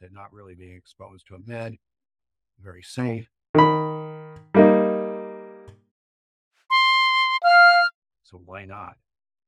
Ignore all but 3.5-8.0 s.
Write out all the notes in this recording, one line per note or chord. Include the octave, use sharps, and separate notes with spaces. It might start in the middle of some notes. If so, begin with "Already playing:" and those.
D#3 B5
G3 A#3 D#4
C6
F5 F6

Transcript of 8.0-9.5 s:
So why not?